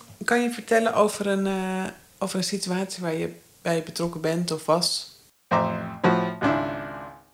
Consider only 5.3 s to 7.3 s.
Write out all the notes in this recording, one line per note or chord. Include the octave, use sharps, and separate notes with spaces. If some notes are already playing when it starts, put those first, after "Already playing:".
A1 F2 C5 E5 A#5 D6
A2 F3 F#4
G#1 C#2 D4 E4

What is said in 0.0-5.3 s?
kan je vertellen over een, uh, over een situatie waar je bij betrokken bent of was?